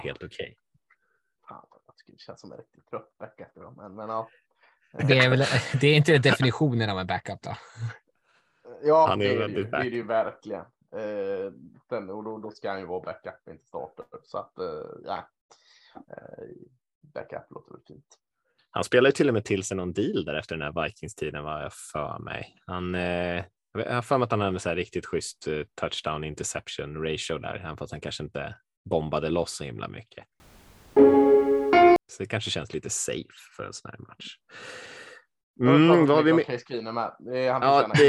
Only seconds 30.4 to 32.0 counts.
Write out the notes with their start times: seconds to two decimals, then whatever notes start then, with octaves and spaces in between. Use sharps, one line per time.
30.96 C#4 G#4
31.73 F4 C#7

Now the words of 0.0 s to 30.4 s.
helt okej. Tycker det känns som en riktigt trött backup. Men, men ja. Det är, väl, det är inte definitionen av en backup då. Ja, Han är det, är det, väldigt ju, det är det ju verkligen. Eh, sen, och då, då ska han ju vara backup, inte starter. Så att, eh, ja. Eh, backup låter väl fint. Han spelar ju till och med till sig någon deal där efter den här Vikings-tiden, vad jag för mig. Han, eh, jag har för mig att han hade så här riktigt schysst eh, touchdown interception ratio där, även fast han kanske inte bombade loss så himla mycket.